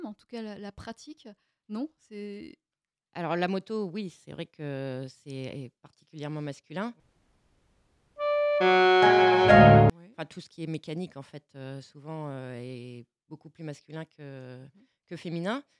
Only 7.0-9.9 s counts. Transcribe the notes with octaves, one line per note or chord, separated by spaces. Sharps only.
D5
F#3
A#2 G#3
A1 D2 G#3 C#5 D#5 F5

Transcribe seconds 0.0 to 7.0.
En tout cas, la, la pratique, non? C'est Alors la moto, oui, c'est vrai que c'est particulièrement masculin.